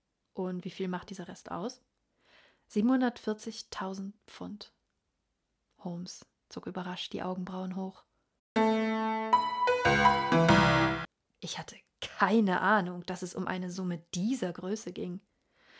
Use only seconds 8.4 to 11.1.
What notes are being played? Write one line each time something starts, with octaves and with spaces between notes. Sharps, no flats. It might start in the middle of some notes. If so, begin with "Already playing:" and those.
A3
B5
B4
C#2
B5
E3
C2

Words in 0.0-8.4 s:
Und wie viel macht dieser Rest aus? 740.000 Pfund. Holmes zog überrascht die Augenbrauen hoch.